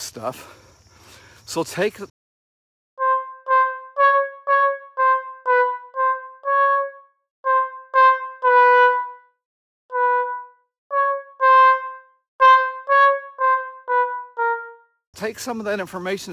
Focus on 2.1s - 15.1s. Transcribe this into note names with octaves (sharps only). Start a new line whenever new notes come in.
C5
C5
C#5
C#5
C5
B4
C5
C#5
C5
C5
B4
B4
C#5
C5
C5
C#5
C5
B4
A#4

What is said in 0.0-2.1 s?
stuff. So take